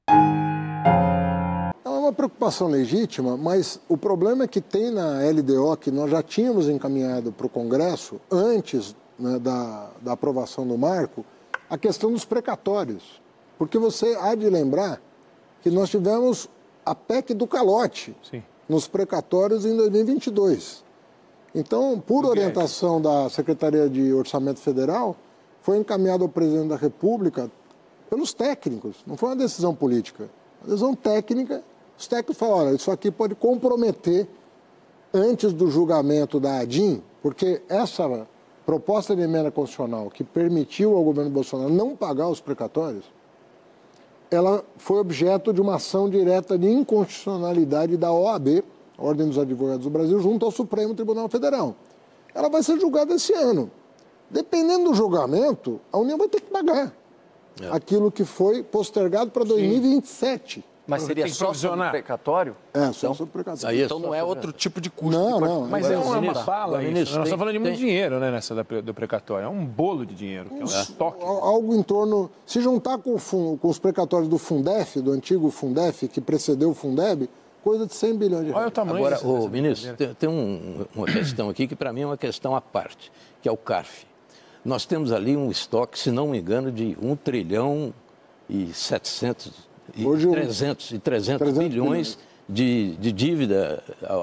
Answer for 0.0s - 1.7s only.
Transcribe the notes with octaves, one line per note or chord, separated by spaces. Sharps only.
G#2 D#3 G#5
F2 C#3 F5